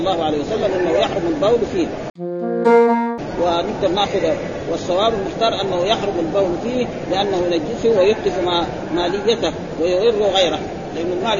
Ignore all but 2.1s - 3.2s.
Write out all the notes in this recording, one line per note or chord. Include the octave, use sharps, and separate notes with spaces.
F3
A#3
A#3
A#3